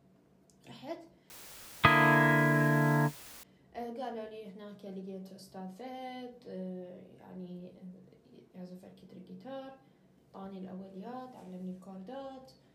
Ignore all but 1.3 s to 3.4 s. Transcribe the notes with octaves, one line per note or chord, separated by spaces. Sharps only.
D3 A#3 E4 D#6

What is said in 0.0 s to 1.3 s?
رحت